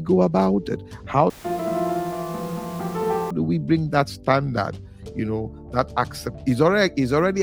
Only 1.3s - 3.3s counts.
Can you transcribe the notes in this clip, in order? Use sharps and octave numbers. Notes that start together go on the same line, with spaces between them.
F3 F4
E4
F3
F4
E3 F4
E3
F3
F3
F3 G4
A4
F3
G4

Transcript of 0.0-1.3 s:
go about it? How